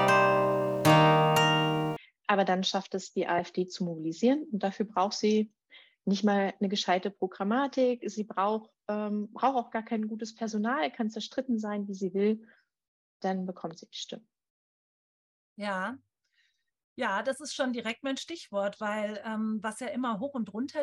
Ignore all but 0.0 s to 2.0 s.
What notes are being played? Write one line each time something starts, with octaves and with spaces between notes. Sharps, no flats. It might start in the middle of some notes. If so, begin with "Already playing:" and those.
Already playing: C3 G3 A#3 D#4 D5
C5
D#3 A#3 D#4
A#4